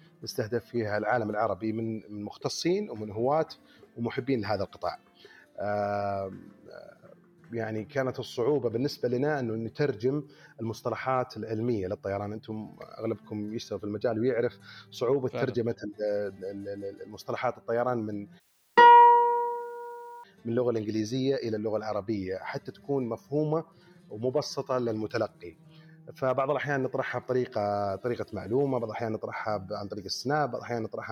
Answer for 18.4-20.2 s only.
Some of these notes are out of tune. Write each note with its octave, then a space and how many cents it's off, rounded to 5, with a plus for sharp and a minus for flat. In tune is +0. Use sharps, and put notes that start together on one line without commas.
A#4 +40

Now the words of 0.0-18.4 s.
نستهدف فيها العالم العربي من مختصين ومن هواة ومحبين لهذا القطاع. يعني كانت الصعوبة بالنسبة لنا أنه نترجم المصطلحات العلمية للطيران. أنتم أغلبكم يشتغل في المجال ويعرف صعوبة فعلا. ترجمة المصطلحات الطيران من